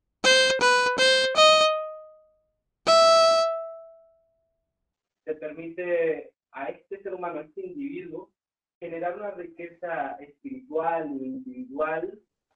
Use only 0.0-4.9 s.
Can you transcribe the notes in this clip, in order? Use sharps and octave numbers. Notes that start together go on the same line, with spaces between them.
C5
B4
C5
D#5
E5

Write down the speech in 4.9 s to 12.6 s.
te permite a este ser humano, a este individuo, generar una riqueza espiritual e individual